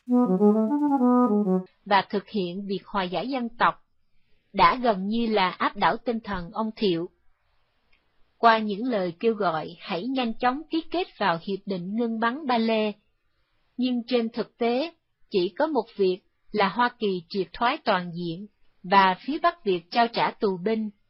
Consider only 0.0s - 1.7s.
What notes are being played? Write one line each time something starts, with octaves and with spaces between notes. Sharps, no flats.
B3
F#3
G#3
A3
D4
D4
C#4
B3
G#3
F#3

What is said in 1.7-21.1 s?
và thực hiện việc hòa giải dân tộc, đã gần như là áp đảo tinh thần ông Thiệu. Qua những lời kêu gọi hãy nhanh chóng ký kết vào Hiệp định ngưng bắn Ba Lê, nhưng trên thực tế chỉ có một việc là Hoa Kỳ triệt thoái toàn diện, và phía Bắc Việt trao trả tù binh,